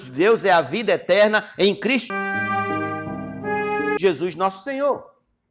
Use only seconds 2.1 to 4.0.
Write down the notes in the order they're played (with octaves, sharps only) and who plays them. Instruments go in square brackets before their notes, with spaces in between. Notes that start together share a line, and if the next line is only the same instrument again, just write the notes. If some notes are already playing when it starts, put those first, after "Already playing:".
Already playing: [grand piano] G3 [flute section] G4
[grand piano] G#2
D#3
C2
[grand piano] G3 [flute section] G#4
[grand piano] D3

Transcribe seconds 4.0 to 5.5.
Jesus, nosso Senhor.